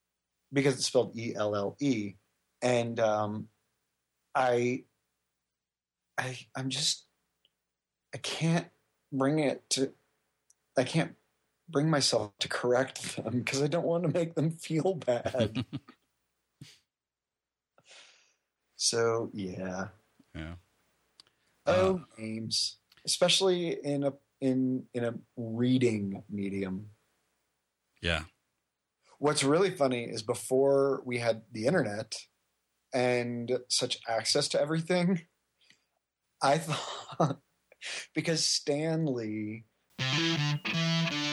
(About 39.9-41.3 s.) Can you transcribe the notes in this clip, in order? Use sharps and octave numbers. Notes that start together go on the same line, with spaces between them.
C3
D3
E3
D3
E3
D3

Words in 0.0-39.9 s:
because it's spelled E L L E, and um, I, I I'm just I can't bring it to I can't bring myself to correct them because I don't want to make them feel bad. so yeah. yeah Oh, uh, names, especially in a in in a reading medium. yeah What's really funny is before we had the internet and such access to everything, I thought because Stan Lee